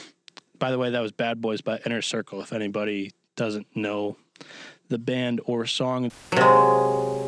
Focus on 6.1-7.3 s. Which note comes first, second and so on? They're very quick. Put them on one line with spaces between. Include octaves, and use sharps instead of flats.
F#3 C3 G#3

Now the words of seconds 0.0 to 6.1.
By the way, that was Bad Boys by Inner Circle. If anybody doesn't know the band or song